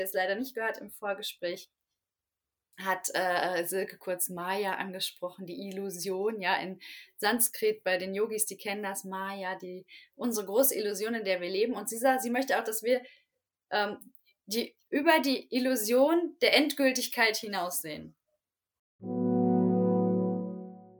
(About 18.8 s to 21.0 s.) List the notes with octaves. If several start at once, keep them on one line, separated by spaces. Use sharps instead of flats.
A2 F#3 B3